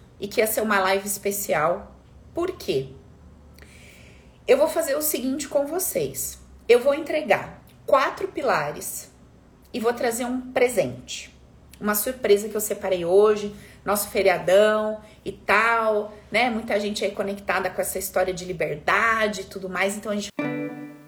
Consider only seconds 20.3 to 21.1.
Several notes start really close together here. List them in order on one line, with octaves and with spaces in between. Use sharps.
D4 D3 B3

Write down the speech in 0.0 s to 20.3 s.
e que ia ser uma live especial. Por quê? Eu vou fazer o seguinte com vocês. Eu vou entregar quatro pilares e vou trazer um presente. Uma surpresa que eu separei hoje, nosso feriadão e tal, né? Muita gente aí conectada com essa história de liberdade e tudo mais, então a gente